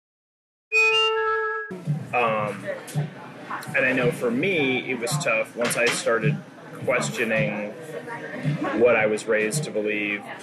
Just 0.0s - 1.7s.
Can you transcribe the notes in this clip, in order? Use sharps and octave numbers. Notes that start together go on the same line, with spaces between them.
A4 D#7
F7
G#6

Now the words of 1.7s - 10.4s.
Um, and I know for me, it was tough once I started questioning what I was raised to believe